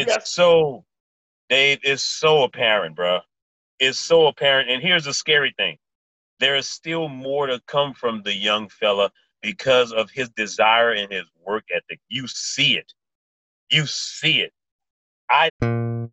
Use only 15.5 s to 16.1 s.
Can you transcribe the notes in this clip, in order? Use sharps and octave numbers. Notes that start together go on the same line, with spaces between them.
A#2